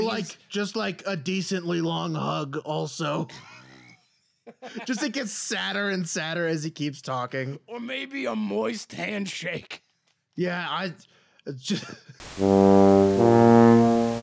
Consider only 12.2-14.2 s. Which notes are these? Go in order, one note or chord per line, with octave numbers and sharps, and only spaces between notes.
G2
A#2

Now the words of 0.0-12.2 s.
like he's- just like a decently long hug also. just it gets sadder and sadder as he keeps talking. or maybe a moist handshake. Yeah, I just